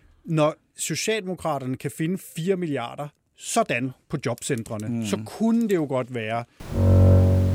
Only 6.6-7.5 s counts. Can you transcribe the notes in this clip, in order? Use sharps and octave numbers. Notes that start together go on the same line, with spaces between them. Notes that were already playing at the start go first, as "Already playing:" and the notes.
F#1